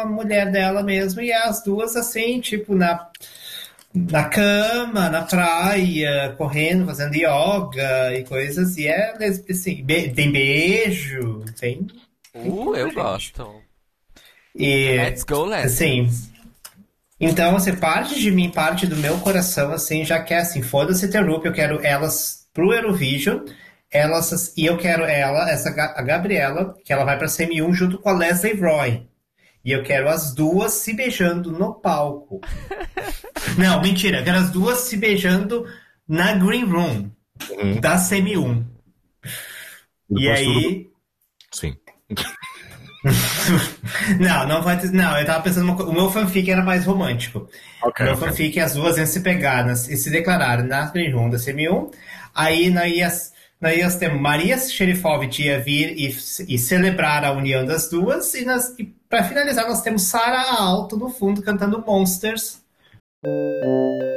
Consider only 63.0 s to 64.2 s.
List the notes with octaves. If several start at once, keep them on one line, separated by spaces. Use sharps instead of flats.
D3 C5
C3 D5
C5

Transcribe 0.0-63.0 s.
mulher dela mesmo, e as duas assim, tipo, na, na cama, na praia, correndo, fazendo yoga e coisas, e é assim, be- tem beijo, tem. Uh, eu gosto. E, Let's go, let's. Assim. Então, assim, parte de mim, parte do meu coração, assim, já quer assim, foda-se Terup, eu quero elas pro Eurovision, elas, e eu quero ela, essa a Gabriela, que ela vai pra semi-1 junto com a Leslie Roy. E eu quero as duas se beijando no palco. Não, mentira, eu quero as duas se beijando na Green Room da semi-1. E Depois tudo- aí. Sim. Não, não vai ter. Não, eu tava pensando uma coisa. O meu fanfic era mais romântico. Ok, o meu ok. fanfic, as duas iam se pegar nas- e se declarar na Green Room da CM1. Aí nós ias, nós ias ter Maria Sherifovic ia vir e, e celebrar a união das duas. E, nós, e pra finalizar, nós temos Sarah Alto no fundo cantando Monsters